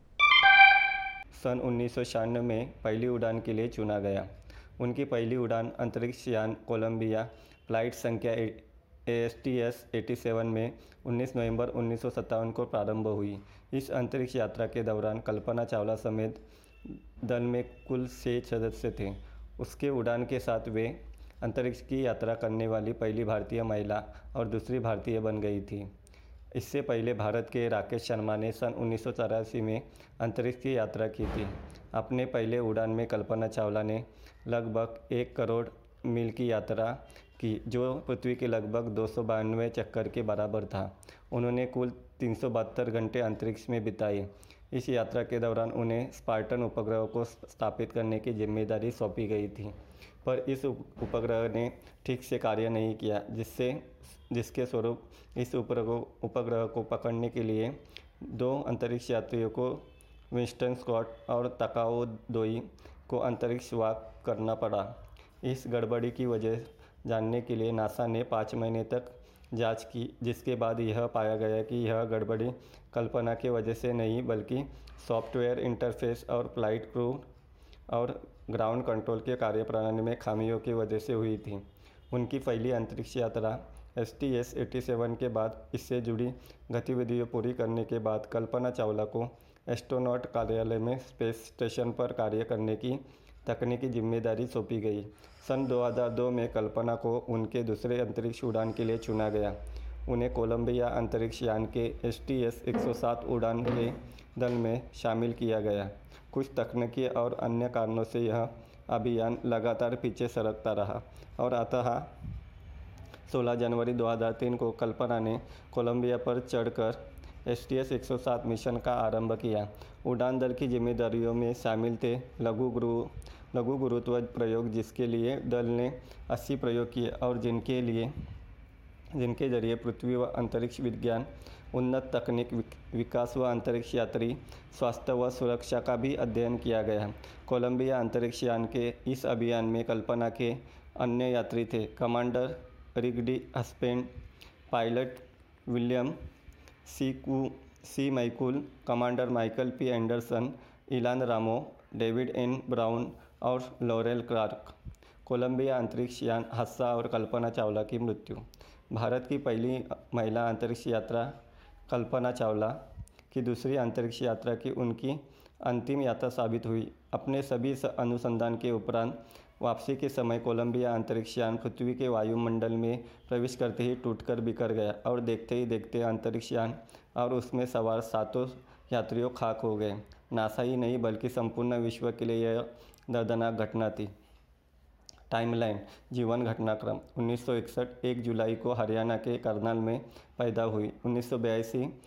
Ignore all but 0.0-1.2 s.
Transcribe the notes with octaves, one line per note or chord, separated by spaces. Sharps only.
D6
C6
G5